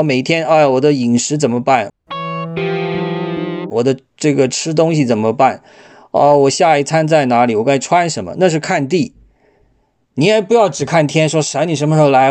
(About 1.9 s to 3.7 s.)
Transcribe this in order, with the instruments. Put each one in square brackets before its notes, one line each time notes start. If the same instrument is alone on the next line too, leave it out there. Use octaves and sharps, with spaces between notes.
[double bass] E3 [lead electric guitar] C#5
[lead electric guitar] F3 [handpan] G4
[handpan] F#3 E4
D#4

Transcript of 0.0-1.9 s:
每天，哎，我的饮食怎么办？